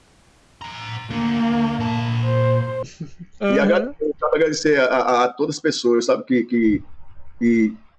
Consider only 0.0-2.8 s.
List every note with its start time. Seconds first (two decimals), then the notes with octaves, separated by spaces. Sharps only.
0.62 C5 A#5
1.11 A3 A#3 D4
1.79 A#2 A5
2.25 C5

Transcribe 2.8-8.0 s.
Uhum. E agradecer, agradecer a, a, a, todas as pessoas, sabe, que, que, que